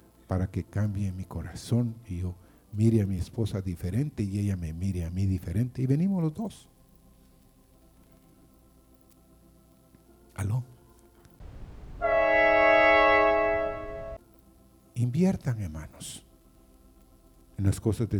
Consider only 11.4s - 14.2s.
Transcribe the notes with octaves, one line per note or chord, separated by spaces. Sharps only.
D#4 G#4 C#5 E5